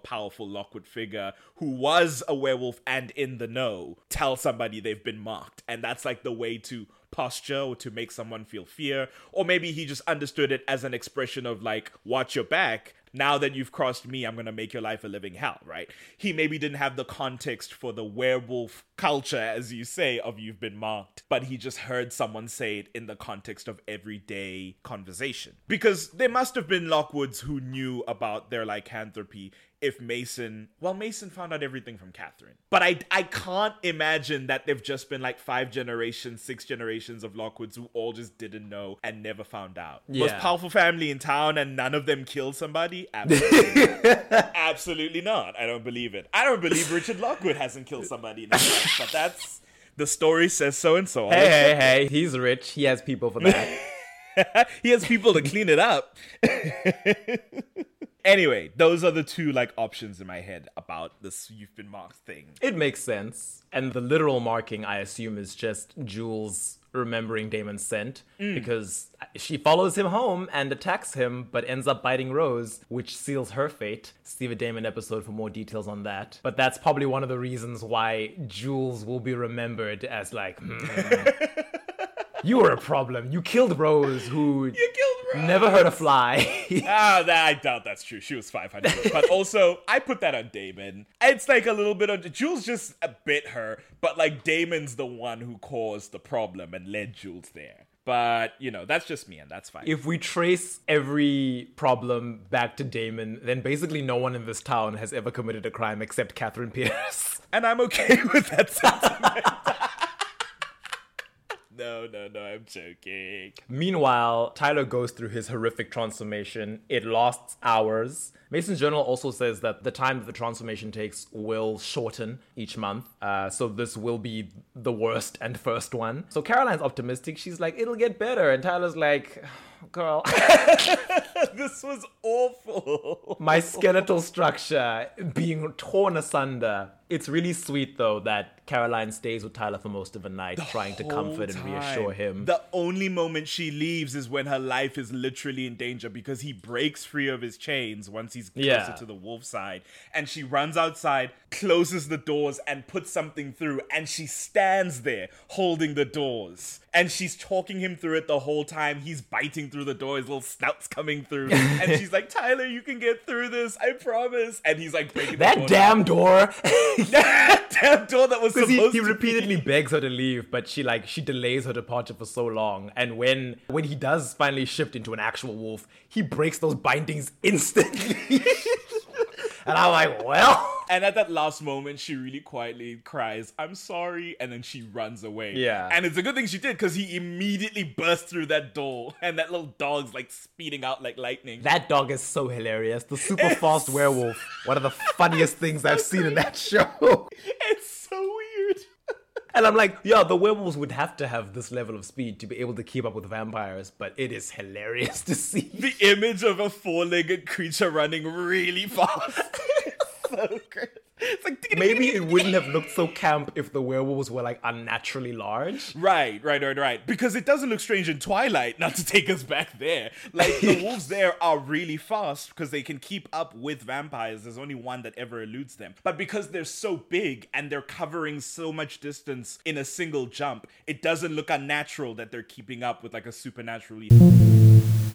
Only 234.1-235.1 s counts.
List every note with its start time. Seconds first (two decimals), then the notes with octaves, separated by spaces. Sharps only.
234.11 A#2
234.20 F3
234.30 A#2
234.40 A2